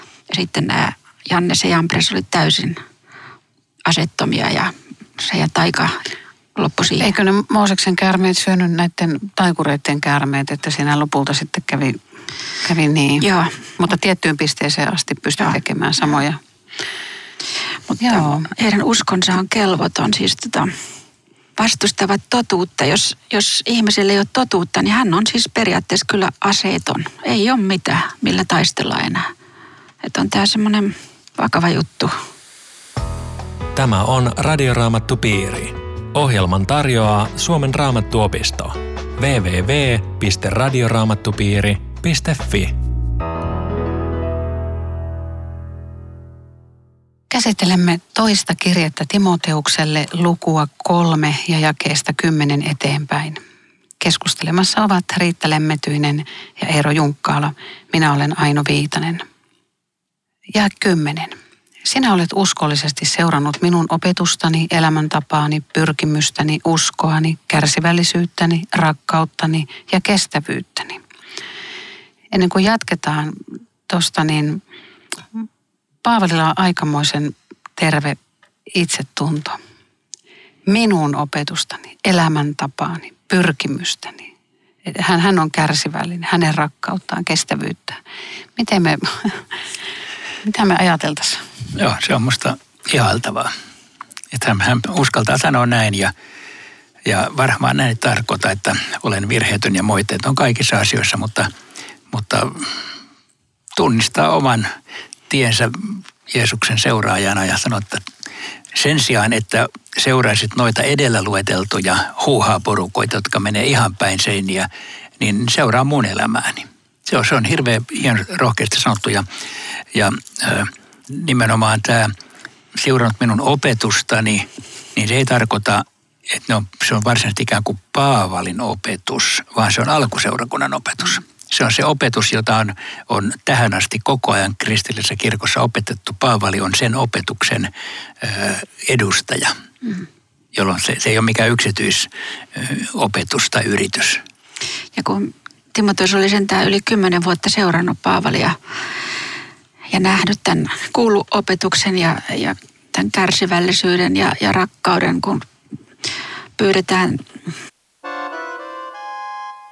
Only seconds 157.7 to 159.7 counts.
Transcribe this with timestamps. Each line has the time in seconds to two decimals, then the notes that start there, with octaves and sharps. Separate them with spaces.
158.04 D4 F4 C5 C#5 F#5 A5
158.32 E4 F4 B4 E5 F#6
158.59 C5 D5
158.94 G#5 C6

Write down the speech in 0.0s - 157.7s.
ja sitten nämä Jannes ja Jampres oli täysin asettomia ja se ja taika loppui siihen. Eikö ne Mooseksen käärmeet syönyt näiden taikureiden käärmeet, että siinä lopulta sitten kävi Kävi niin. Joo. Mutta tiettyyn pisteeseen asti pystyy tekemään samoja. Mutta Joo. heidän uskonsa on kelvoton. Siis tota, vastustavat totuutta. Jos, jos ihmiselle ei ole totuutta, niin hän on siis periaatteessa kyllä aseeton. Ei ole mitään, millä taistella enää. Että on tämä semmoinen vakava juttu. Tämä on Radioraamattu Piiri. Ohjelman tarjoaa Suomen raamattuopisto. www.radioraamattupiiri.com yle.fi. Käsittelemme toista kirjettä Timoteukselle lukua kolme ja jakeesta kymmenen eteenpäin. Keskustelemassa ovat Riitta Lemmetyinen ja Eero Junkkaala. Minä olen Aino Viitanen. Ja kymmenen. Sinä olet uskollisesti seurannut minun opetustani, elämäntapaani, pyrkimystäni, uskoani, kärsivällisyyttäni, rakkauttani ja kestävyyttäni ennen kuin jatketaan tuosta, niin Paavalilla on aikamoisen terve itsetunto. Minun opetustani, elämäntapaani, pyrkimystäni. Hän, hän on kärsivällinen, hänen rakkauttaan, kestävyyttä. Miten me, mitä me ajateltaisiin? Joo, se on musta ihailtavaa. Että hän, hän uskaltaa sanoa näin ja, ja varmaan näin tarkoita, että olen virheetön ja moitteet on kaikissa asioissa, mutta– mutta tunnistaa oman tiensä Jeesuksen seuraajana ja sanoo, että sen sijaan, että seuraisit noita edellä lueteltuja huuhaa-porukoita, jotka menee ihan päin seiniä, niin seuraa mun elämääni. Se on, se on hirveän hieno rohkeasti sanottu ja, ja äh, nimenomaan tämä seurannut minun opetustani, niin se ei tarkoita, että on, se on varsinaisesti ikään kuin Paavalin opetus, vaan se on alkuseurakunnan opetus. Se on se opetus, jota on, on tähän asti koko ajan kristillisessä kirkossa opetettu. Paavali on sen opetuksen ö, edustaja, mm. jolloin se, se ei ole mikään yksityisopetus tai yritys. Ja kun Timoteus oli sentään yli kymmenen vuotta seurannut Paavalia ja nähnyt tämän kuuluopetuksen ja, ja tämän kärsivällisyyden ja, ja rakkauden, kun pyydetään